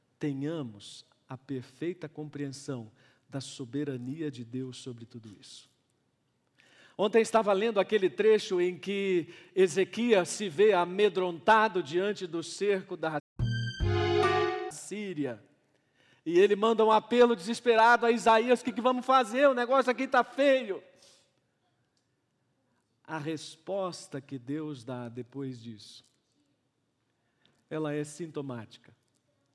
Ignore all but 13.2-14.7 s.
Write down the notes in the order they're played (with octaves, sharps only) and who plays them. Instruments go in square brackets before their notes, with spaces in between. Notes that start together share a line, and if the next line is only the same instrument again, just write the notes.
[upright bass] A#2 G3 [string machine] G6
[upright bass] G2 D3 [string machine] F4 G#4 F#5
[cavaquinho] F#4 D6